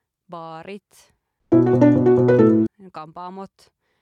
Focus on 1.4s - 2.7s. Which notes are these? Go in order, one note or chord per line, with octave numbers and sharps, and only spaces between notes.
B2 E4
F#4
B2
D4
B2
F#4
B2
B4
A2 A4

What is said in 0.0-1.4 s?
baarit,